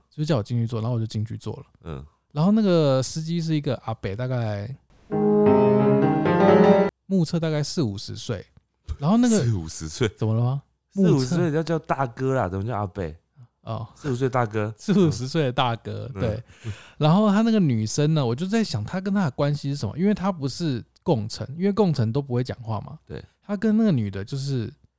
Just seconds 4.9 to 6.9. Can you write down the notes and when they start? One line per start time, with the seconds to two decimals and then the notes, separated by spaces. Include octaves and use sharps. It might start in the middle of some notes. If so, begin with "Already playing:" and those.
5.12 D#3 G#3
5.46 C3
5.80 C#3
6.02 D#3
6.25 F3
6.40 G3
6.48 F#3 G#3
6.64 G3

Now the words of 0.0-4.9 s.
就叫我进去坐，然后我就进去坐了，嗯。然后那个司机是一个阿北，大概